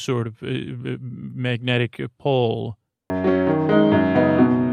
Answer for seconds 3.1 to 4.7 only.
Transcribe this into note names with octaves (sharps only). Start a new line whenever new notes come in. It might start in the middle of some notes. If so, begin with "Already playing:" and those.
Already playing: F#2
F#3 C#4
D#3
G#3 D#4
F#2
C#3 B3 D#4
B2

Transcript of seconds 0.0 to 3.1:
sort of uh, magnetic pull